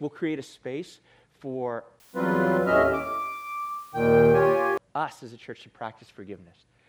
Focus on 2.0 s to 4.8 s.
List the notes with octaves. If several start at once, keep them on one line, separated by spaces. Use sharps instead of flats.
E2 F#3 G3 C4 F4 B4
D#2 A2 C#4 D#5 E5 F6
D6
D#2 A#2 D#3 G5
F4 G4 C#5 G#5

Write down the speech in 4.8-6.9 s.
us as a church to practice forgiveness.